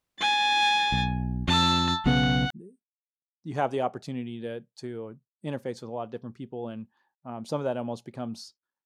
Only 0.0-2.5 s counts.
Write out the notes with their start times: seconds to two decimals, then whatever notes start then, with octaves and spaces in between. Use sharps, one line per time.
0.20 G#5 A6
0.92 B1
1.48 F2 A5 E6
2.06 B1 C#3 B3 F#5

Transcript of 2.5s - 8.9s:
you have the opportunity to to interface with a lot of different people, and um, some of that almost becomes